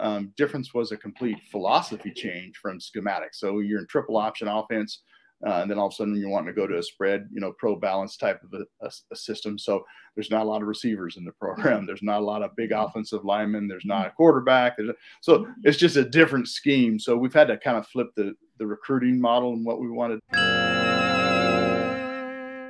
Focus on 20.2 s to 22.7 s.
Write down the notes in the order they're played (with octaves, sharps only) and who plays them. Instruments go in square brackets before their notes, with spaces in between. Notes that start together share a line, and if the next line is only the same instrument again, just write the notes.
[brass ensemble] F#1 F#2 A#2 [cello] C4 [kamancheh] F5 E6 [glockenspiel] G#6 F#7